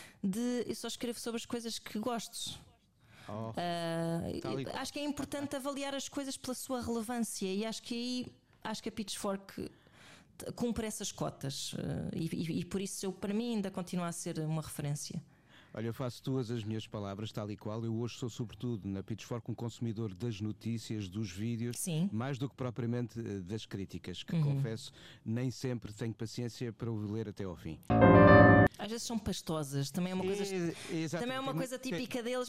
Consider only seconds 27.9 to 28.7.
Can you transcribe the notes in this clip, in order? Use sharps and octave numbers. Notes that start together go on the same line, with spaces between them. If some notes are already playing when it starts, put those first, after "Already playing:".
Already playing: A1
G2 F3 C5
D5
A1 D5
D5